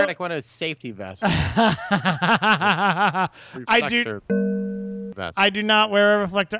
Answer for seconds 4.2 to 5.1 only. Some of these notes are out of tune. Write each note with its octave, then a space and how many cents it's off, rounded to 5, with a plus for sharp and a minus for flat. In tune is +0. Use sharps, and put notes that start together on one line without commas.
G3 +0 A#4 +0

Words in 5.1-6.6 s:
vest? I do not wear a reflector.